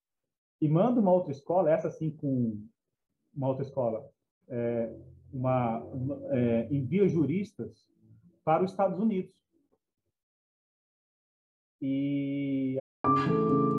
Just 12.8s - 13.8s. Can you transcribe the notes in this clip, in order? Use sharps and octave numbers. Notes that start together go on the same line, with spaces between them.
C#3 D6
E3 A3
C#3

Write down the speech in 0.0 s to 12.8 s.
E manda uma outra escola, essa sim com uma outra escola, é, uma, uma é, envia juristas para os Estados Unidos. E